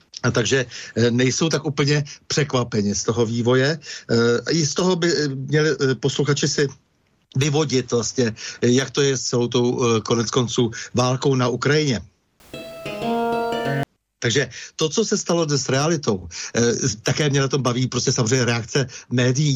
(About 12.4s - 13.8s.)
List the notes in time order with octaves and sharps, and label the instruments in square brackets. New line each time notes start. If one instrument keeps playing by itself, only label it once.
[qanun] E5
G#3
A#3
E5
D5
C#3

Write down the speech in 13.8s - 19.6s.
Takže to, co se stalo dnes s realitou, eh, také mě na tom baví prostě samozřejmě reakce médií.